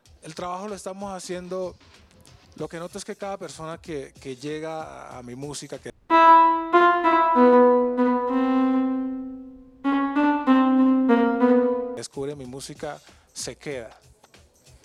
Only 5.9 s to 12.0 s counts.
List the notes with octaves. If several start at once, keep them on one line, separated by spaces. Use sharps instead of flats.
E4
F4
E4
B3
B3
C4
C#4
D4
C4
C4
A#3
B3